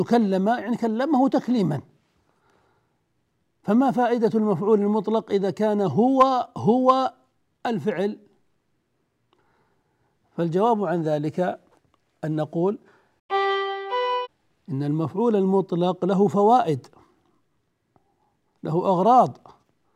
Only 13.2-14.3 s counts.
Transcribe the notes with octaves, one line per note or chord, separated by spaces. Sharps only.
G4
B4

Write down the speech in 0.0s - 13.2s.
كلم يعني كلمه تكليما. فما فائدة المفعول المطلق إذا كان هو هو الفعل؟ فالجواب عن ذلك أن نقول